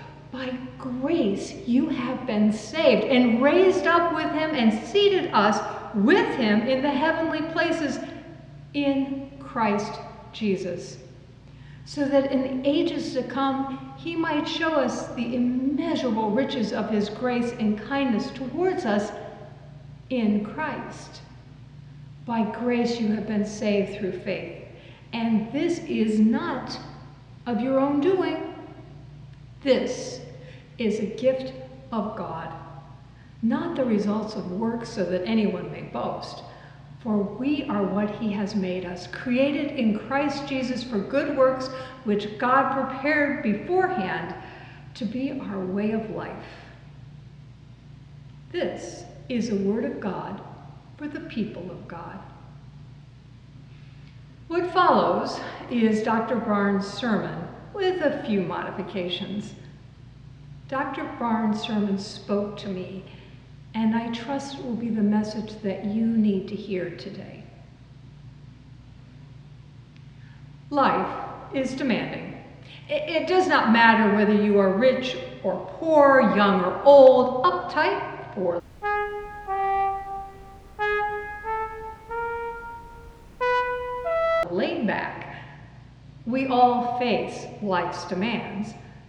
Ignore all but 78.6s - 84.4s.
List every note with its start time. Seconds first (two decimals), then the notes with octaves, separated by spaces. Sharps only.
78.84 G#4
79.49 G4
80.80 G#4
81.45 A4
82.10 A#4
83.41 B4
84.06 E5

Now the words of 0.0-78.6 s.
By grace you have been saved and raised up with him and seated us with him in the heavenly places in Christ Jesus, so that in the ages to come he might show us the immeasurable riches of his grace and kindness towards us in Christ. By grace you have been saved through faith. And this is not of your own doing. This is a gift of God, not the results of works so that anyone may boast. For we are what he has made us, created in Christ Jesus for good works, which God prepared beforehand to be our way of life. This is a word of God for the people of God. What follows is Dr. Barnes' sermon, with a few modifications. Dr. Barnes' sermon spoke to me, and I trust it will be the message that you need to hear today. Life is demanding. It, does not matter whether you are rich or poor, young or old, uptight or